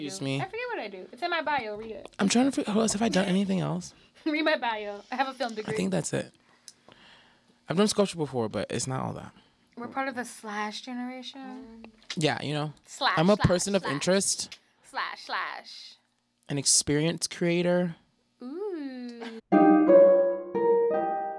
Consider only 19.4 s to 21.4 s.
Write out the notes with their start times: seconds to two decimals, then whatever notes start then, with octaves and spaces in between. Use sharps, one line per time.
19.52 D4 D#4 G4 F5
19.86 F4 B4 C#5
20.55 A#4
20.90 G4 D#5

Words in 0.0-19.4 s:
excuse me. I forget what I do. It's in my bio. Read it. I'm trying to figure. What else have I done? Anything else? Read my bio. I have a film degree. I think that's it. I've done sculpture before, but it's not all that. We're part of the slash generation. Yeah, you know. Slash. I'm a slash, person of slash, interest, Slash slash. an experience creator. Ooh,